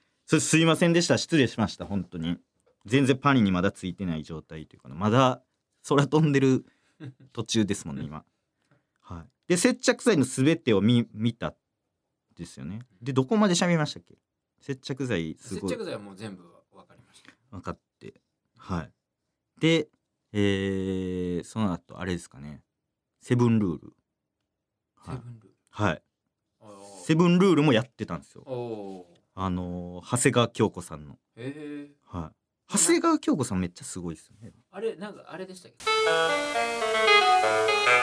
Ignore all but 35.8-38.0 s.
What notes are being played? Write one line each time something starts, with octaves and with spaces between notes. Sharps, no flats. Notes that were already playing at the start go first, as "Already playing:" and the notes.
A4
E3
D4
A#3
A3
A3
G#4
F#4
A2
G#4
B2